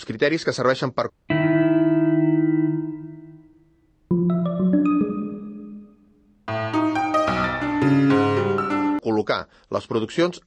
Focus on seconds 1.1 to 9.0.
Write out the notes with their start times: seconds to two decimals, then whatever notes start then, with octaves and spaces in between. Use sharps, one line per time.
1.30 D#3 E4
4.11 F3
4.30 E5
4.46 D5
4.59 F#3
4.73 D4
4.85 D#6
5.01 G#3
6.48 A2
6.73 D#4
6.95 G5
7.14 D#5
7.27 B1
7.44 A6
7.61 D4
7.82 C#3
8.10 G#2
8.37 G3
8.58 E6
8.70 D4